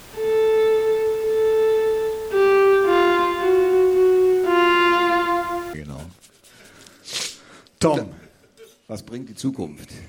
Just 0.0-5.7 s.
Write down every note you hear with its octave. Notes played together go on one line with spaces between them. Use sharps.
A4
A4
G4
F4
F#4
F#4
F4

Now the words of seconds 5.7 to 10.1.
ja, genau. Tom, was bringt die Zukunft?